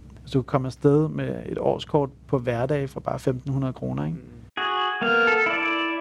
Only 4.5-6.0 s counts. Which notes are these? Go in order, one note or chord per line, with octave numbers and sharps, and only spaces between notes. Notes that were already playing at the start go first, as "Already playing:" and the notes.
F#4 G#4
A#3 B3 F5
A4
E4 D5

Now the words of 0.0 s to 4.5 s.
Så du kan komme afsted med et årskort på hverdag for bare 1.500 kroner, ikke?